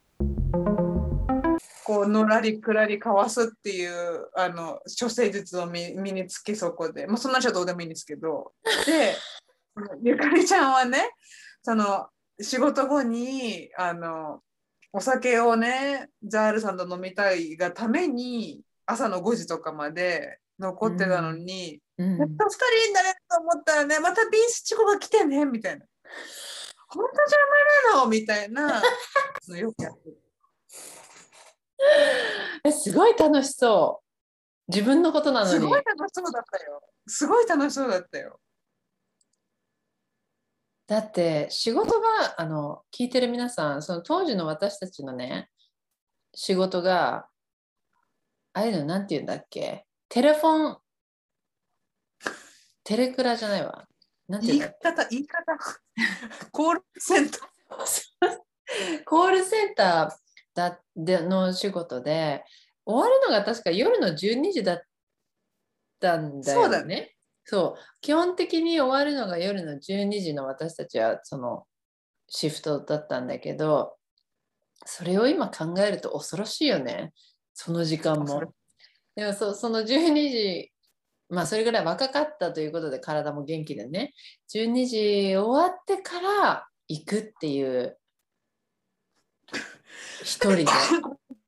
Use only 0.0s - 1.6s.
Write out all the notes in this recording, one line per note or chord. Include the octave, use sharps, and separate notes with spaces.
C#2
F1
F3
G#3
F3
D2
F#1
C4
E4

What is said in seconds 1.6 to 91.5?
こうのらりくらりかわすっていうあの処世術を身身につけそこで、まあ、そんな人はどうでもいいんですけどでゆかりちゃんはねその仕事後にあの お酒をねザールさんと飲みたいがために朝の5時とかまで残ってたのに、うん。やっと2人になれると思ったらねまたビンスチコが来てねみたいな。本当じゃ無理なの？みたいな。のよくやってるえすごい楽しそう。自分のことなのに。すご。い楽しそうだったよ。すごい楽しそうだったよだって仕事があの聞いてる皆さんその当時の私たちのね仕事がああいうのなんて言うんだっけ？テレフォン。テレクラじゃないわ。なんて言い方言い方。コールセンター。け コールセンターだでの仕事で 終わるのが確か夜の12時だっ たんだよね。そうだねそう。基本的に終わるのが夜の12時の私たちはその シフトだったんだけどそれを今考えると恐ろしいよね。その時間も。でもそその12 時まあそれぐらい若かったということで体も元気でね。12時終わってから行くっていう 一人で。